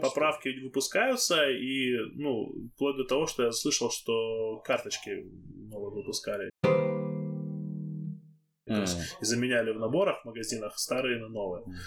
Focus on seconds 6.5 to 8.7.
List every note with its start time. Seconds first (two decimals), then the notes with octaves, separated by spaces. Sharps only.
6.64 D#3 G3 A#3 G4 B4 C5